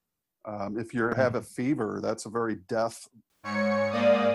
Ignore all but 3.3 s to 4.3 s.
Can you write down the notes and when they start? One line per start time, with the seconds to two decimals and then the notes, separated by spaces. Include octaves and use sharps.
3.43 G#2 C#5 C#7
3.91 G#2 A#3 D5 D#6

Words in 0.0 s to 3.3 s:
Um, if you have a fever, that's a very death,